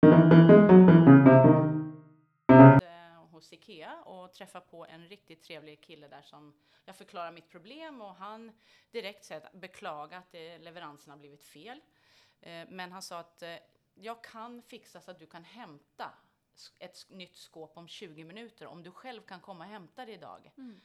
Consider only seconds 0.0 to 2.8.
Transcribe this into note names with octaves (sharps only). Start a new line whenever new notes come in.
D#3
E3
E3
G#3
F#3
E3
C#3
C3
D#3
C3
C#3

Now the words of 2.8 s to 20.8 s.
eh, hos IKEA och träffade på en riktigt trevlig kille där som jag förklarar mitt problem och han direkt säger att beklaga att eh, leveransen har blivit fel. Eh, men han sa att eh, jag kan fixa så att du kan hämta ett nytt skåp om 20 minuter om du själv kan komma och hämta det idag.